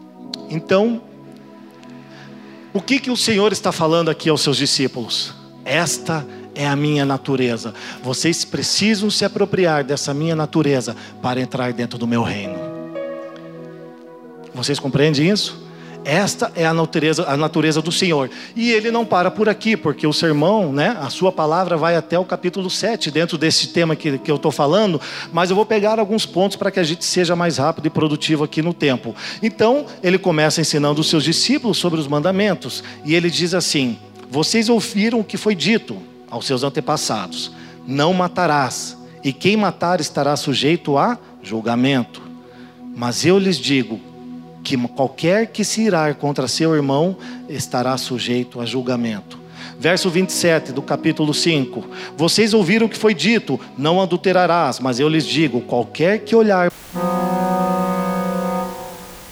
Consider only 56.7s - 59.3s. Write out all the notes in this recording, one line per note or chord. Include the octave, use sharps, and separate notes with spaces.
F3 F#3 B3